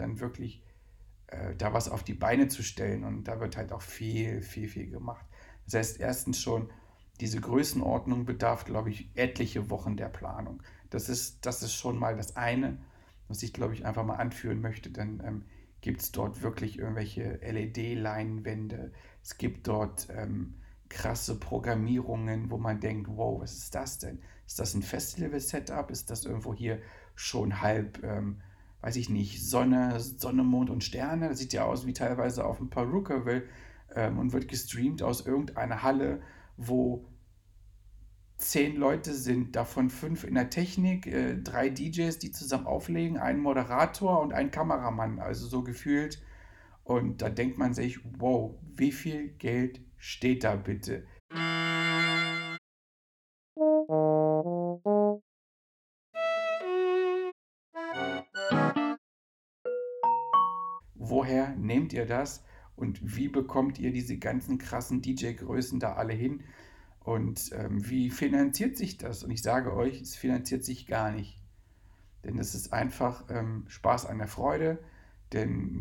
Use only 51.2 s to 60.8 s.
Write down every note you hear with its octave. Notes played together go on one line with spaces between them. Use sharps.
E3 F5
D#4
D#3
F3
G#3
E5
F#4
E4
F#2 C3 F#5
G3 F#6
B2 D#3 F#3 G#3 B3 C#4
A#3 D4 E5
B4
A#5
C#6